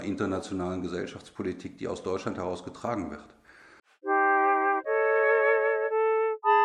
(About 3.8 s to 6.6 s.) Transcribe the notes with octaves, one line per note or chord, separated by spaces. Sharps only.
D#4 G4 C5
A4 C#5 D#5
A4
G#4 A5 B5 D#6